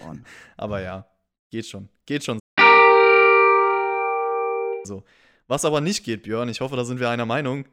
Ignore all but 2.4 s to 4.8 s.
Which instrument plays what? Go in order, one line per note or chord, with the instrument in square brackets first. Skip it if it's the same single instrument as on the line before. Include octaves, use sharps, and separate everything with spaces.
[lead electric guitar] G4 A#4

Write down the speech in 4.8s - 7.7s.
so. Was aber nicht geht, Björn, ich hoffe, da sind wir einer Meinung,